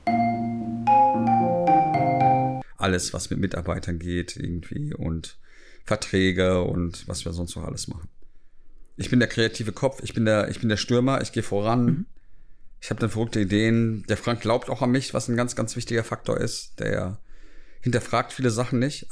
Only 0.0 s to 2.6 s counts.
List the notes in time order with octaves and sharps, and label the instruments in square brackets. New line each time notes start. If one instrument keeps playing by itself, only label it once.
[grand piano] A#2 [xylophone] F5
[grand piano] A#2
A#2
[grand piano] C4 [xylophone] G#5
[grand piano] A#2
[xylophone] G5
[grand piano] F3
[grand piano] D#3 [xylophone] G5
[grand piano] C3 [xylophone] F5
[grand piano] C3 [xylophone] G5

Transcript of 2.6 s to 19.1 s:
alles, was mit Mitarbeitern geht, irgendwie und Verträge und was wir sonst noch alles machen. Ich bin der kreative Kopf, ich bin der, ich bin der Stürmer, ich gehe voran. Mhm. Ich habe dann verrückte Ideen. Der Frank glaubt auch an mich, was ein ganz, ganz wichtiger Faktor ist. Der hinterfragt viele Sachen nicht.